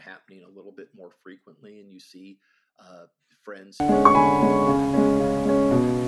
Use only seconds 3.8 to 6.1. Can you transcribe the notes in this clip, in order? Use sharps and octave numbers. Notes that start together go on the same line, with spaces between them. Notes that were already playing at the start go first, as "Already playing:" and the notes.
Already playing: D3 F#5
G#3 C#4
C#6
D3 G#5 B5
G#3 C#4
C#3
G#3 C#4
C#3
G#3 C#4
B2